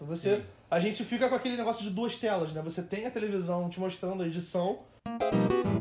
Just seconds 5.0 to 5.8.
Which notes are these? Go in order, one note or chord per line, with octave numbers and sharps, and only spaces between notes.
A#3
G#4 C5 E5 F5 G5
B2 F3 G3 A#3 C4 D#4
B3 C#4 F#4 G4
F#2 A2 E3 G3 G#3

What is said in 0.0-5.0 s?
Você, a gente fica com aquele negócio de duas telas, né? Você tem a televisão te mostrando a edição